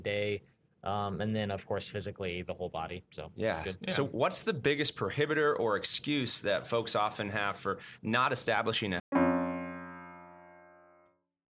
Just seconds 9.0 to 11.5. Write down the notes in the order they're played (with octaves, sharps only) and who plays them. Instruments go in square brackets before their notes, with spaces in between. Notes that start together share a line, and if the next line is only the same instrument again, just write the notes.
[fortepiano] F2 C#4